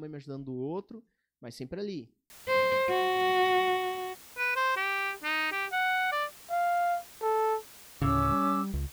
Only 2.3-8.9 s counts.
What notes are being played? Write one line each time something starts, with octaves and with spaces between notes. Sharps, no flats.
C5
F#4
B4
C5
G4
D#4
G4
F#5
D5
F5
A4
D2 A2 C#3 C#4 D6 E6
G3
C#2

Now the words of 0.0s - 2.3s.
mãe me ajudando do outro, mas sempre ali.